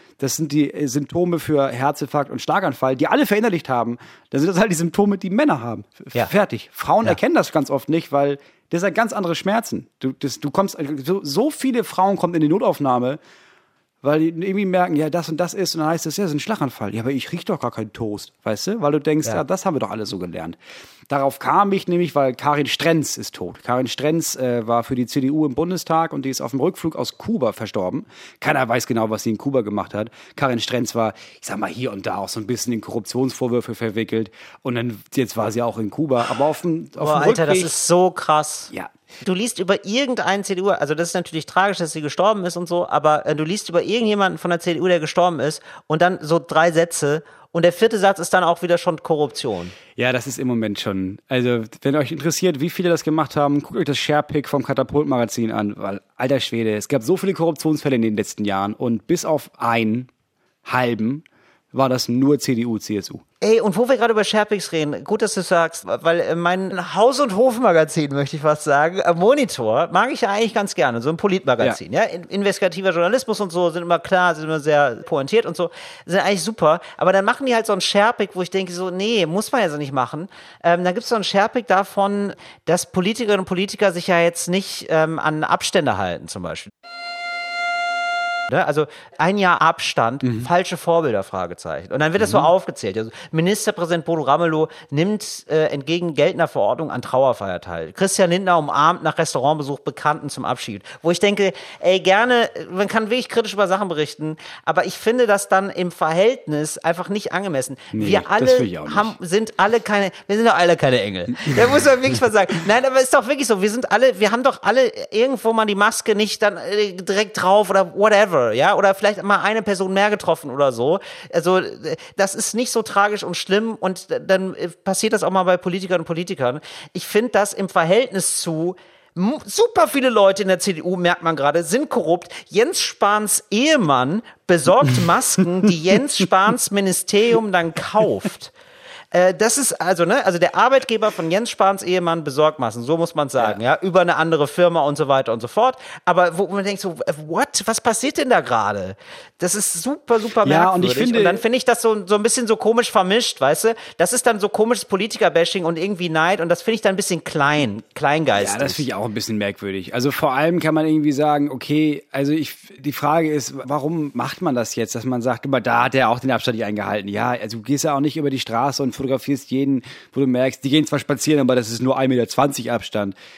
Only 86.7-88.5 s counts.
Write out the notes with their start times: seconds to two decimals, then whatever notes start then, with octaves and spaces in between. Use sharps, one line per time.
86.88 F5